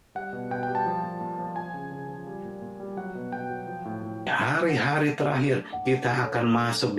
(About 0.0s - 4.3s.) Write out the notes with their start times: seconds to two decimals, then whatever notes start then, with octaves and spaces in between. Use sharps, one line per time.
0.15 G3 F#5
0.33 B2
0.51 B2 G5
0.63 G3 G5
0.75 A5
0.86 F3
1.03 A#2
1.21 A#2
1.39 F3
1.56 F3 G#5
1.74 C#3
1.92 C#3
2.09 F3
2.27 G3
2.45 A#2
2.62 A#2
2.80 G3
2.97 F#3 F#5
3.15 B2
3.32 B2 G5
3.50 F#3
3.67 F3
3.85 A2
4.03 A2